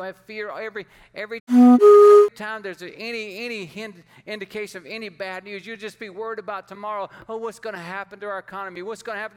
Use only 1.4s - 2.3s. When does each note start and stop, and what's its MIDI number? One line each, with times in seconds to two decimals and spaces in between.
1.49 1.75 59
1.80 2.21 68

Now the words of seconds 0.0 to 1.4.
have fear every, every